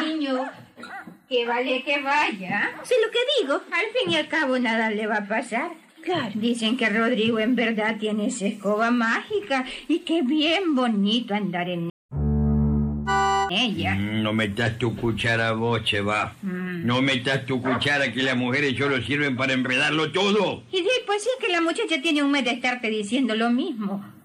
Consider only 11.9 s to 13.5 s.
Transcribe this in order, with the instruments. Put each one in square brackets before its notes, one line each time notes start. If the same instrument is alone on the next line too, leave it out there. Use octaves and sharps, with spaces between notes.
[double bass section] D2
[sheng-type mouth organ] G4 B5 F#6